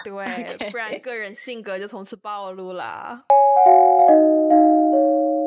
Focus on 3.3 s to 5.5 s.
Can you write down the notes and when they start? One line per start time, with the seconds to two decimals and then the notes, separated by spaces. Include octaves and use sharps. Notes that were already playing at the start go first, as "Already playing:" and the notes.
Already playing: C#5 G#5
3.56 F#5
3.66 F#4 F5
3.99 F5
4.08 D#4 D#5
4.50 D#4 F5
4.93 C#5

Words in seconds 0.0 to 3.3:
对， okay. 不然个人性格就从此暴露了。